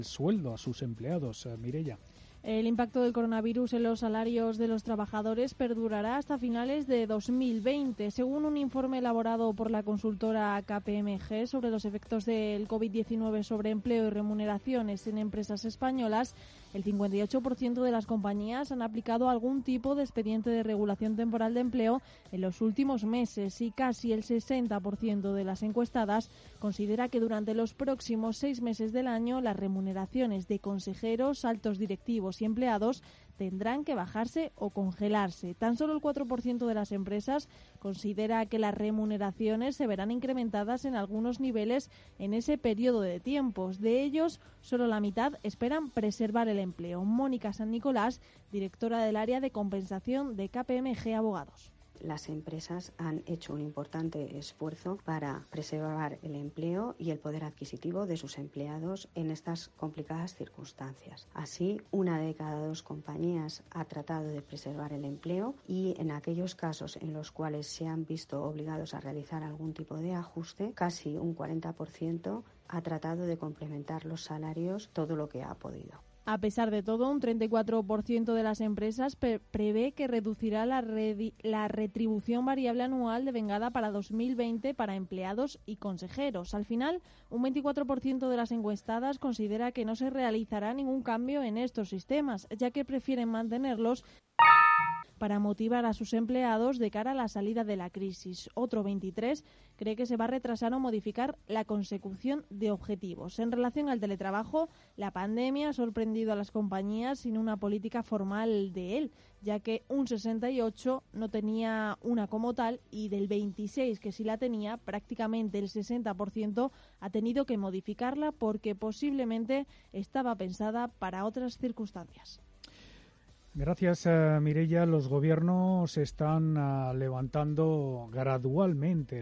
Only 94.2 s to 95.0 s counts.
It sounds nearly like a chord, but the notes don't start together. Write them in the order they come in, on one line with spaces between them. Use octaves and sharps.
A#5 D#6 C#7 A6 E6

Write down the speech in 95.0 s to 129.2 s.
para motivar a sus empleados de cara a la salida de la crisis. Otro 23% cree que se va a retrasar o modificar la consecución de objetivos. En relación al teletrabajo, la pandemia ha sorprendido a las compañías sin una política formal de él, ya que un 68 no tenía una como tal y del 26 que sí la tenía, prácticamente el 60% ha tenido que modificarla porque posiblemente estaba pensada para otras circunstancias. Gracias, uh, Mirella. Los gobiernos están uh, levantando gradualmente